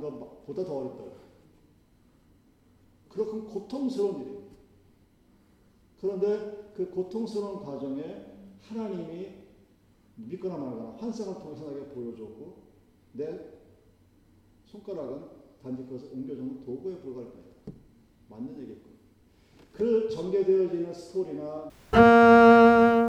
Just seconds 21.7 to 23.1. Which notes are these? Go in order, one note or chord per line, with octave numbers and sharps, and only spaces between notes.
A#3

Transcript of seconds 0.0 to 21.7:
것보다 더 어렵다고. 그렇게 고통스러운 일이에요. 그런데 그 고통스러운 과정에 하나님이 믿거나 말거나 환상을 통해서 나에게 보여줬고 내 손가락은 단지 그것을 옮겨주는 도구에 불과할 거예요. 맞는 얘기고. 그 전개되어지는 스토리나